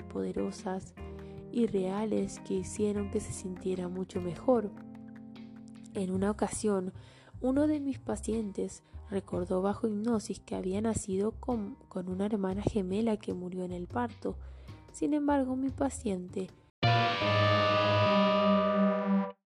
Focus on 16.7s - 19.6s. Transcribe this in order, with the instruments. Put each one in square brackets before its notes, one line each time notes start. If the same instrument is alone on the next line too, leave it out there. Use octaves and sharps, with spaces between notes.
[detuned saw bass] A#2 [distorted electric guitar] B4 D5 [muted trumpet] F5
[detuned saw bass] G#2 [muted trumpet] D#5
[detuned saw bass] G3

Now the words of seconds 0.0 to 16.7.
y poderosas y reales que hicieron que se sintiera mucho mejor. En una ocasión, uno de mis pacientes recordó bajo hipnosis que había nacido con, con una hermana gemela que murió en el parto sin embargo, mi paciente